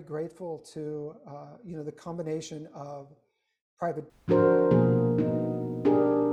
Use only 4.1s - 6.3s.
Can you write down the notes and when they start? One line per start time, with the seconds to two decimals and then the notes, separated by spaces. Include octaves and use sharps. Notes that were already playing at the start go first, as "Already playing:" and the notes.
4.28 F3 D4 F#4 A#4 C5
4.71 B2 F3 A#3 G#4
5.18 B3 D#4
5.85 D4 G4 G#4 A#4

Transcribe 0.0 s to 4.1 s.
grateful to, uh, you know, the combination of private